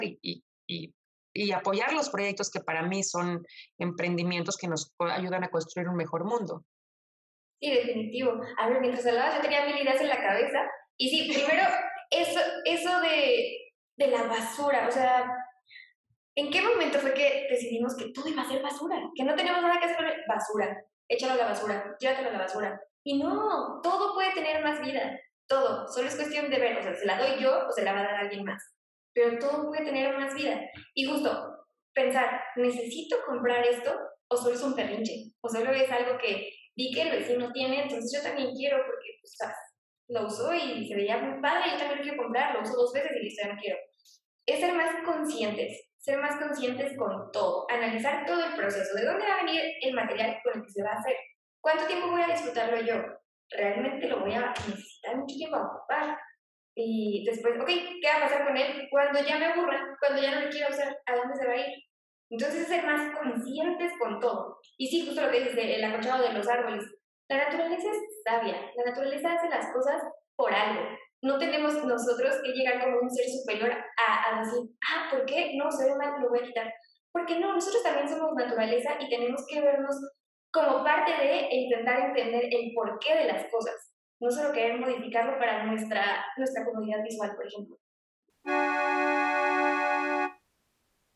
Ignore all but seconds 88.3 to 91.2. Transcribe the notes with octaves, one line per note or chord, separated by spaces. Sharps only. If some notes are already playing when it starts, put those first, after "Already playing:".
D4 F#4 G#5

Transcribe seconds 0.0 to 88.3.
y, y, y, y apoyar los proyectos que para mí son emprendimientos que nos ayudan a construir un mejor mundo. Sí, definitivo. A ver, mientras hablabas yo tenía mil ideas en la cabeza. Y sí, primero, eso, eso de, de la basura, o sea, ¿en qué momento fue que decidimos que todo iba a ser basura? Que no teníamos nada que hacer basura. Échalo a la basura, llévatelo a la basura. Y no, todo puede tener más vida. Todo. Solo es cuestión de ver, o sea, ¿se la doy yo o se la va a dar alguien más? Pero todo puede tener más vida. Y justo, pensar, ¿necesito comprar esto? ¿O solo es un perrinche? ¿O solo es algo que vi que el vecino tiene, entonces yo también quiero porque pues, lo usó y se veía muy padre, yo también quiero comprar, lo uso dos veces y listo, ya no quiero. Es ser más conscientes, ser más conscientes con todo, analizar todo el proceso, de dónde va a venir el material con el que se va a hacer, cuánto tiempo voy a disfrutarlo yo, realmente lo voy a necesitar mucho tiempo a ocupar. Y después, ok, ¿qué va a pasar con él? Cuando ya me aburra, cuando ya no lo quiero usar, ¿a dónde se va a ir? Entonces, ser más conscientes con todo. Y sí, justo lo que dices, el acolchado de los árboles. La naturaleza es sabia, la naturaleza hace las cosas por algo. No tenemos nosotros que llegar como un ser superior a, a decir, ah, ¿por qué? No, soy humano, lo voy a quitar. Porque no, nosotros también somos naturaleza y tenemos que vernos como parte de intentar entender el porqué de las cosas. No solo querer modificarlo para nuestra, nuestra comodidad visual, por ejemplo.